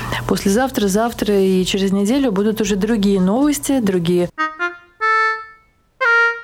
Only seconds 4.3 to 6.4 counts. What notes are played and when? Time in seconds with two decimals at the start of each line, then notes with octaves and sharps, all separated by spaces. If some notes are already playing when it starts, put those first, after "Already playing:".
4.39 D#4
4.60 F4
5.02 A4
6.01 C5
6.05 A#4